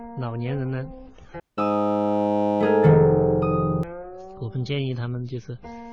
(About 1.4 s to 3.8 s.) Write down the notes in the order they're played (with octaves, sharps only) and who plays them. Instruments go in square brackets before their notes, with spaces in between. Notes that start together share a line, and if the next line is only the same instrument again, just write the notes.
[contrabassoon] G#2 [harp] D#6 E6
[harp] A3 G#4 A#4
F1 D#3 A6
D#6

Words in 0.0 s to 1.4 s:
老年人呢，